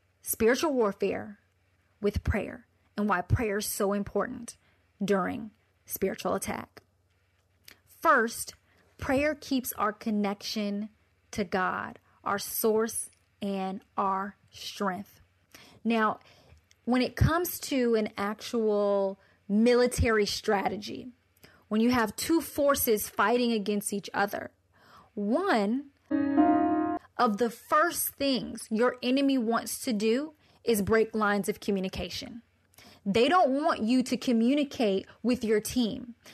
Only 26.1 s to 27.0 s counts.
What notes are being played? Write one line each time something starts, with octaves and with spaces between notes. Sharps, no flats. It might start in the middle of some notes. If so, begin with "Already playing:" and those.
Already playing: C#4 D#4
D#4 F4